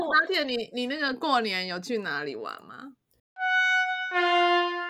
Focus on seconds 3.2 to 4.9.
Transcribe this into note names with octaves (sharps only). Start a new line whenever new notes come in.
F#5
F4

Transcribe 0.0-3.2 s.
拿铁，你你那个过年有去哪里玩吗？